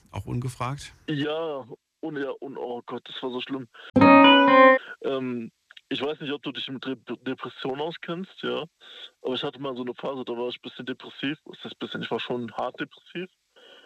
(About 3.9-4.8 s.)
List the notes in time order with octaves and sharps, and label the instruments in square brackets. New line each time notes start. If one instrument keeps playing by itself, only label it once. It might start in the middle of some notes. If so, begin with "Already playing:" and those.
[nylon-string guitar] C4
[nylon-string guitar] C#4 [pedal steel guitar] D#4
[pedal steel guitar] B4
C4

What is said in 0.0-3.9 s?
auch ungefragt. Ja, und ja, und oh Gott, das war so schlimm.